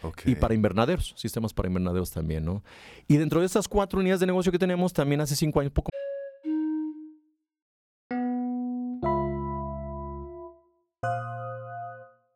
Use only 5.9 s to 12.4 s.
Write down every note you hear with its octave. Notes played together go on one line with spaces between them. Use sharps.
C#5
D#4
B3
C#2 F4 E5 B5
A#2 C5 F5 D#6 F#6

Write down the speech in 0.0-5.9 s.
Y para invernaderos, sistemas para invernaderos también, ¿no? Y dentro de estas cuatro unidades de negocio que tenemos, también hace cinco años, poco